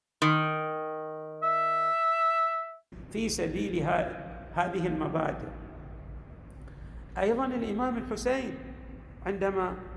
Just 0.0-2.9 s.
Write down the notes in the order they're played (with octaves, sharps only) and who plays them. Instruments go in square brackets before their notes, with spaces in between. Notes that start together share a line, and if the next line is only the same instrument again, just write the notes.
[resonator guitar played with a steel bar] D#3
[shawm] E5